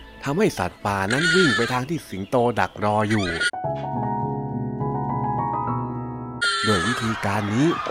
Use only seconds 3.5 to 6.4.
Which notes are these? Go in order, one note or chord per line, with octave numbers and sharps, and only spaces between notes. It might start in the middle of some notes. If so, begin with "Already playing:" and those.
F#5
C#2 E5 G#5
F#5 A#5
B2 G#3 G#5
F#5 A#5
C#2
B2 G#3
C#2 G#5 B5
F#5 A#5
B2 G#3 G#5 B5
G#5 B5
C#2 A#5 C#6
B5 D#6
B2 C#6 E6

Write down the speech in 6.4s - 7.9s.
โดยวิธีการนี้